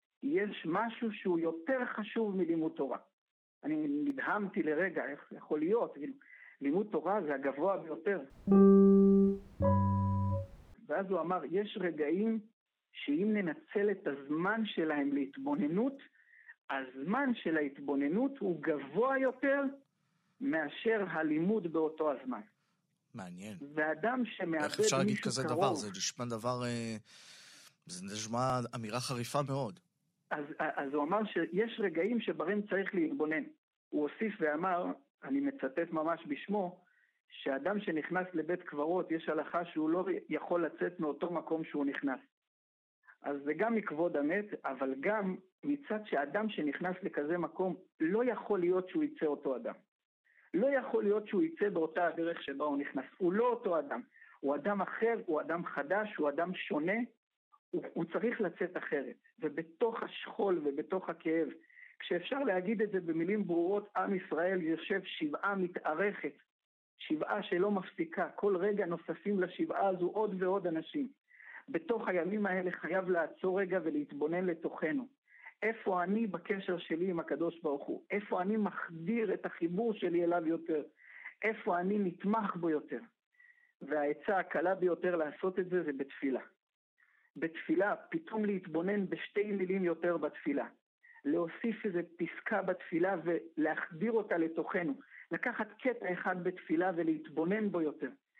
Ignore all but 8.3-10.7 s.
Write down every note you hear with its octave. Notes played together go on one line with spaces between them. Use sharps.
G3 G4
G2 C#5 B5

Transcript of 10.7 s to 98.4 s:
ואז הוא אמר, יש רגעים שאם ננצל את הזמן שלהם להתבוננות, הזמן של ההתבוננות הוא גבוה יותר מאשר הלימוד באותו הזמן. מעניין. ואדם שמאבד מישהו קרוב... איך אפשר להגיד כזה דבר? זה נשמע דבר... אה... זה נשמע אמירה חריפה מאוד. אז, אז הוא אמר שיש רגעים שבהם צריך להתבונן. הוא הוסיף ואמר, אני מצטט ממש בשמו, שאדם שנכנס לבית קברות, יש הלכה שהוא לא יכול לצאת מאותו מקום שהוא נכנס. אז זה גם מכבוד המת, אבל גם מצד שאדם שנכנס לכזה מקום, לא יכול להיות שהוא יצא אותו אדם. לא יכול להיות שהוא יצא באותה הדרך שבה הוא נכנס. הוא לא אותו אדם. הוא אדם אחר, הוא אדם חדש, הוא אדם שונה, הוא, הוא צריך לצאת אחרת. ובתוך השכול ובתוך הכאב, כשאפשר להגיד את זה במילים ברורות, עם ישראל יושב שבעה מתארכת, שבעה שלא מפסיקה, כל רגע נוספים לשבעה הזו עוד ועוד אנשים. בתוך הימים האלה חייב לעצור רגע ולהתבונן לתוכנו. איפה אני בקשר שלי עם הקדוש ברוך הוא? איפה אני מחדיר את החיבור שלי אליו יותר? איפה אני נתמך בו יותר? והעצה הקלה ביותר לעשות את זה זה בתפילה. בתפילה, פתאום להתבונן בשתי מילים יותר בתפילה. להוסיף איזה פסקה בתפילה ולהחדיר אותה לתוכנו. לקחת קטע אחד בתפילה ולהתבונן בו יותר.